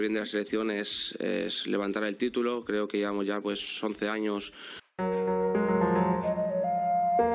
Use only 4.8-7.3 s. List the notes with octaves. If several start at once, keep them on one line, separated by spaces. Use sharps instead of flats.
F#3 A#4
F#3
G#3
F#3
F3
F#3
C5
D#5
D#5
C#5
F5
A#3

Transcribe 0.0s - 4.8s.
bien de la selección es, levantar el título. Creo que llevamos ya pues 11 años